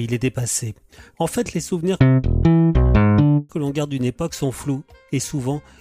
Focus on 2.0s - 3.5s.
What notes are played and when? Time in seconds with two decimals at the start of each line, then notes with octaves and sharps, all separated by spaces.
2.01 C3
2.24 E1
2.45 E3
2.75 B1
2.95 G#2
3.18 D3